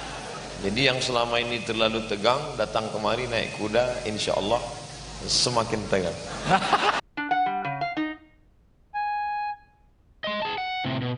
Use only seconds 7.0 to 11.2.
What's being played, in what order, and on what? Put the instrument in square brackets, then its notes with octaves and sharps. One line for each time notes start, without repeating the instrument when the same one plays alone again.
[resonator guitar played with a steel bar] D4
F#5
G3
C#3
F5
D#4
[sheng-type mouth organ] G#5
[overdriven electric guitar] D#5 C6
G#4 A5
F#5
A2 C3
B2